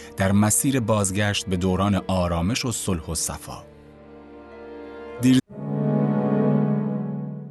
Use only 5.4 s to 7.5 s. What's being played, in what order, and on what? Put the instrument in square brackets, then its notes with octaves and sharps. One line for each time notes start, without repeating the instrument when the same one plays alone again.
[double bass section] D3 F#3 G#3 A3 B3 C#4